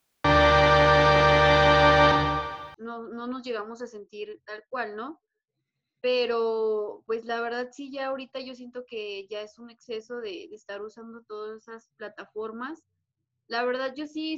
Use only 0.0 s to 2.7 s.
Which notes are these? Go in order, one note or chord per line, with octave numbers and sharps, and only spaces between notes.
D2 D4 A#4 D5 G5 A5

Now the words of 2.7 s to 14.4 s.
no, no nos llegamos a sentir tal cual, ¿no? Pero pues la verdad sí, ya ahorita yo siento que ya es un exceso de, de estar usando todas esas plataformas la verdad yo sí